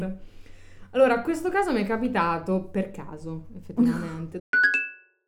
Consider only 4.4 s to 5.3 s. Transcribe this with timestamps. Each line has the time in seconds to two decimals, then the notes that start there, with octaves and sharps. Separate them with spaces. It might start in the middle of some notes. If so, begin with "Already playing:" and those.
4.53 F#6
4.64 G#6
4.74 E7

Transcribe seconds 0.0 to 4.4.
Ok. Allora, questo caso mi è capitato per caso, effettivamente.